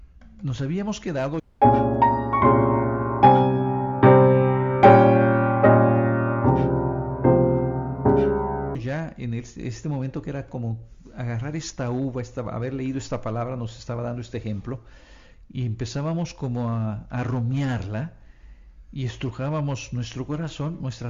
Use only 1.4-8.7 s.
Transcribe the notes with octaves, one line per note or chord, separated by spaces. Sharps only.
C2 A#2 G#3 C#4 G#5
A#5
C#6
C2 A#2 G#3 C#4 C6
C3 G3 C4 G#5
C3 G3 C4
A#2 G3 C#4 G5
A#2 G3 C#4 D#5
C#2 C3 F3
C#2 C3 F3 C5
C#2 C#3 G3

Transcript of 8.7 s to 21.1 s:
ya en este momento que era como agarrar esta uva, haber leído esta palabra, nos estaba dando este ejemplo, y empezábamos como a, a rumiarla, y estrujábamos nuestro corazón, nuestra